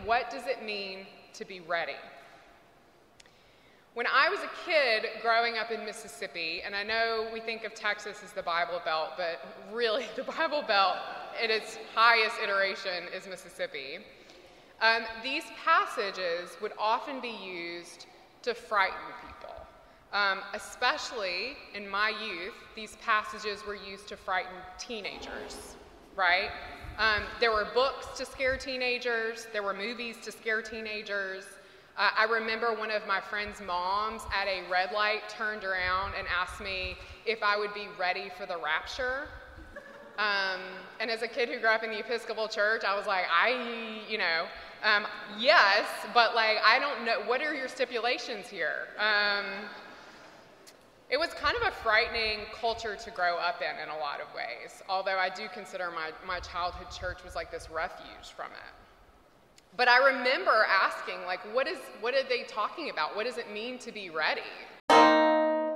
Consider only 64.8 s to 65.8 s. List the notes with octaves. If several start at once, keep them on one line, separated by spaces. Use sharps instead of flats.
A#3 C4 D#4